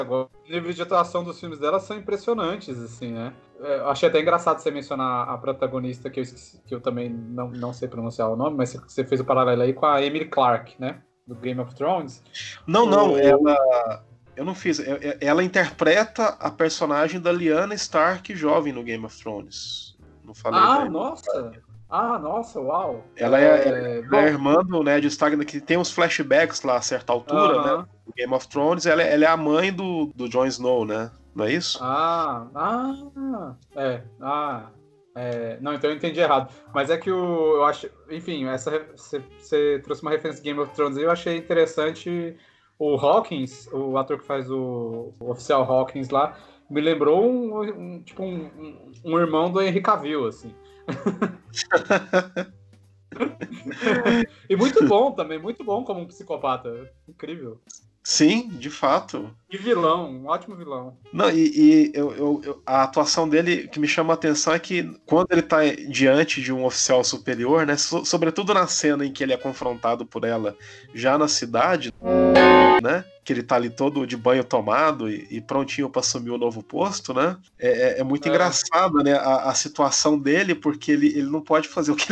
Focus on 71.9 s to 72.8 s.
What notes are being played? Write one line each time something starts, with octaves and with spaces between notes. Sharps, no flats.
F2 F#3 A#3
D4 D#4 F#4 C5 G#5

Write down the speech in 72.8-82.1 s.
né? Que ele tá ali todo de banho tomado e, e prontinho para assumir o novo posto, né? É, é, é muito é. engraçado, né? A, a, situação dele, porque ele, ele não pode fazer o que